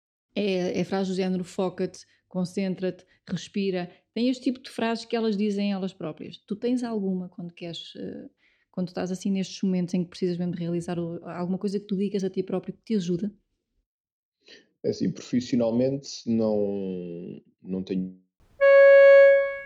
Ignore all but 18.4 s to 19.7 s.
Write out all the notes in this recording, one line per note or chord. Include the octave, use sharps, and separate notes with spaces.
C#5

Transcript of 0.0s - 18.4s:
é, é frase do género foca-te, concentra-te, respira. Tem este tipo de frases que elas dizem elas próprias. Tu tens alguma quando queres, uh, quando estás assim nestes momentos em que precisas mesmo de realizar alguma coisa que tu digas a ti próprio que te ajuda? É assim, profissionalmente não, não tenho